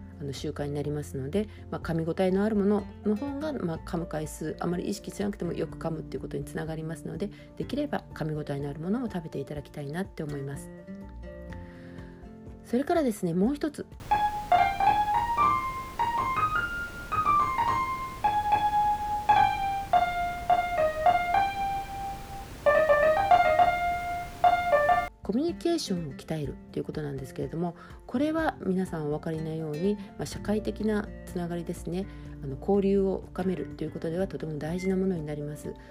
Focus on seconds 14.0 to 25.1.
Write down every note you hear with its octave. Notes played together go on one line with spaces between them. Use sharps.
G#5
F5
G5
G5
G#5
A#5
D6
C6
A#5
C6
D#6
F6
D#6
D6
C6
A#5
C6
G#5
G#5
G#5
G5
F5
F5
D#5
F5
G5
D5
D#5
D5
D#5
G5
F5
D#5
F5
F5
D5
F5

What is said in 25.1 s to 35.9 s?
コミュニケーションを鍛えるっていうことなんですけれどもこれは皆さんお分かりなように、まあ、社会的なつながりですねあの交流を深めるということではとても大事なものになります。